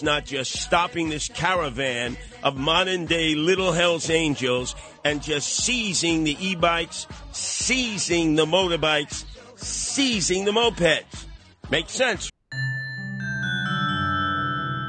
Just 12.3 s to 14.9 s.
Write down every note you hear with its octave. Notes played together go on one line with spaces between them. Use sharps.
C3 A6
C3
G3
D2 G6
F#3 F#6
D3 E6
F#2 E6
B3
C2
C2